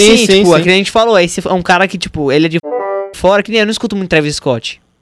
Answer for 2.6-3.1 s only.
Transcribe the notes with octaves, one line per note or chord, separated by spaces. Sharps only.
D3
B3
G3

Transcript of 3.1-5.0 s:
fora, que nem eu não escuto muito Travis Scott.